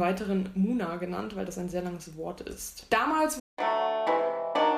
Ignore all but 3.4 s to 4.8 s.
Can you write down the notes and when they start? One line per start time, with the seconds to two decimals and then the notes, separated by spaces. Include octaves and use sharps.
3.58 D3 F#3 A3
4.07 C3 E3 G#3
4.55 D#3 F#3 A#3 D4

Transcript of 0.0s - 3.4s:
weiteren Muna genannt, weil das ein sehr langes Wort ist. Damals